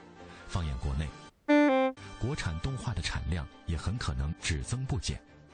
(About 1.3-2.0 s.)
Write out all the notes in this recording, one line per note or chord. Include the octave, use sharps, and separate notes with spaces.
D4
C4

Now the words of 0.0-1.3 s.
放眼国内，